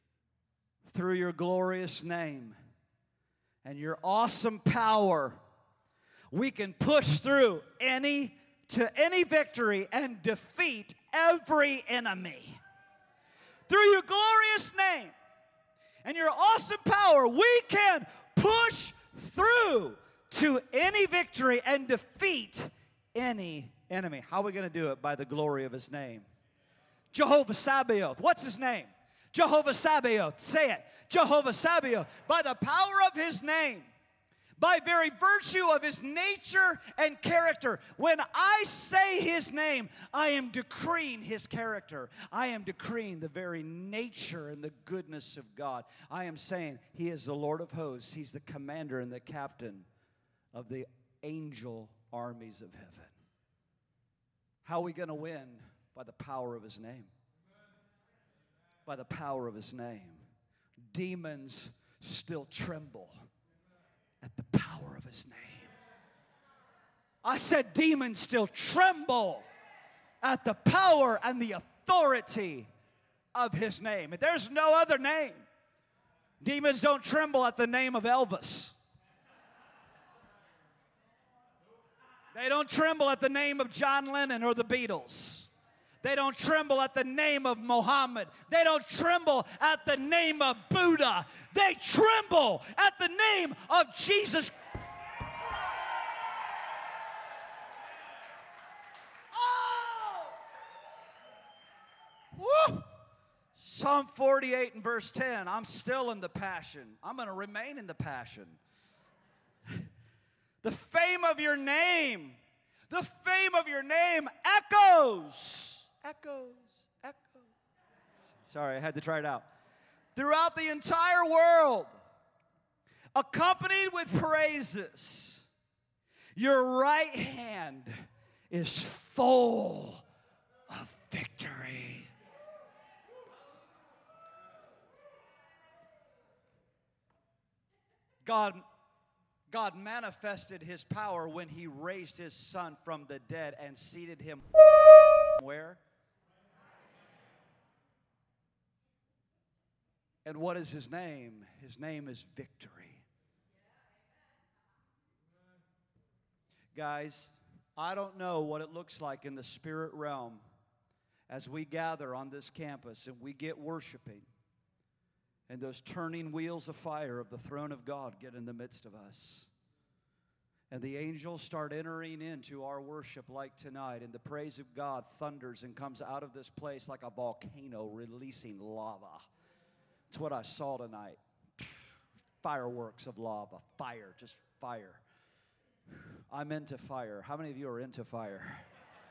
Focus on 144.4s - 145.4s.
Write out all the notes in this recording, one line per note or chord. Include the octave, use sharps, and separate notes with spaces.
D5 D#5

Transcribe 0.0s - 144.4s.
Through your glorious name and your awesome power, we can push through any to any victory and defeat every enemy. Through your glorious name and your awesome power, we can push through to any victory and defeat any enemy. How are we going to do it? By the glory of his name. Jehovah Sabaoth. What's his name? Jehovah Sabaoth. Say it. Jehovah Sabaoth. By the power of his name, by very virtue of his nature and character. When I say his name, I am decreeing his character. I am decreeing the very nature and the goodness of God. I am saying he is the Lord of hosts, he's the commander and the captain of the angel armies of heaven. How are we going to win? By the power of his name. By the power of his name. Demons still tremble at the power of his name. I said, demons still tremble at the power and the authority of his name. There's no other name. Demons don't tremble at the name of Elvis. They don't tremble at the name of John Lennon or the Beatles. They don't tremble at the name of Mohammed. They don't tremble at the name of Buddha. They tremble at the name of Jesus Oh! Woo! Psalm 48 and verse 10. I'm still in the passion. I'm going to remain in the passion the fame of your name, the fame of your name echoes, echoes, echoes. Sorry, I had to try it out. Throughout the entire world, accompanied with praises, your right hand is full of victory. God God manifested his power when he raised his son from the dead and seated him